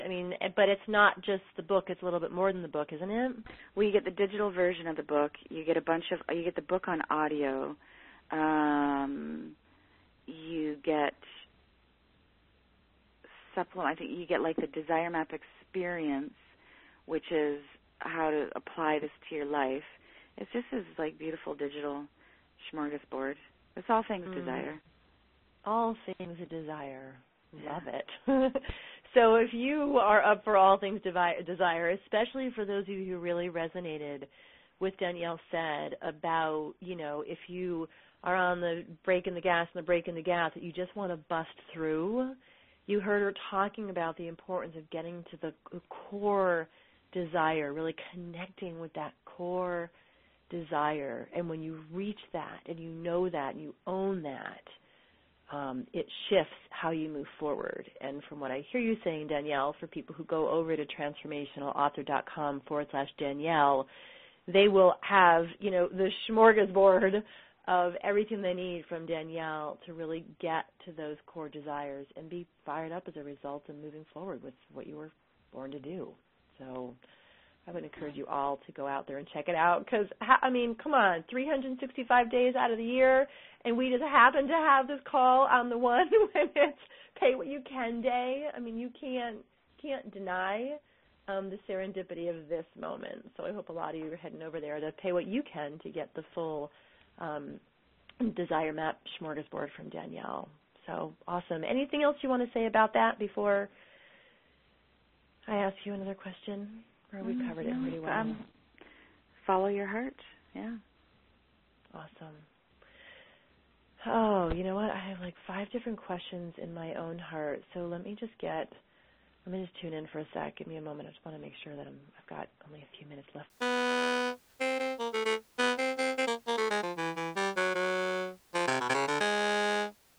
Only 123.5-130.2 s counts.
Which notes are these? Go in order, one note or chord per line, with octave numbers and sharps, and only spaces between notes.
B3
C4
C4
A#3
A3
A3
B3
C4
C4
C4
A#3
A#3
A3
G#3
F3
E3
E3
G3
F#3
F#3
F3
C3
B2
C3
C#3
D3
G#3